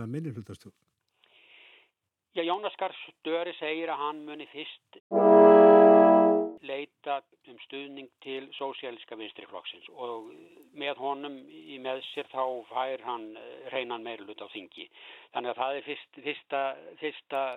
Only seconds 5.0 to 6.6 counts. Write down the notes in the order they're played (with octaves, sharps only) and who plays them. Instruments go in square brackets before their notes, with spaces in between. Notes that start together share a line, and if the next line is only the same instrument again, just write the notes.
[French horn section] G3 A#3 E4 G#4